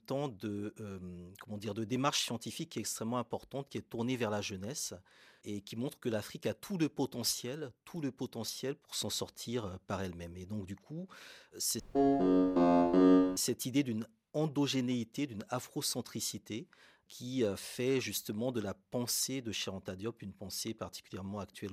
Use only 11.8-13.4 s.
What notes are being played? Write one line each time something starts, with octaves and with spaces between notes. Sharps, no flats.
C#3
F#2
F2
F#2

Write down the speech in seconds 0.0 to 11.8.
temps de, comment dire, de démarche scientifique qui est extrêmement importante, qui est tournée vers la jeunesse et qui montre que l'Afrique a tout le potentiel, tout le potentiel pour s'en sortir par elle-même. Et donc du coup, c'est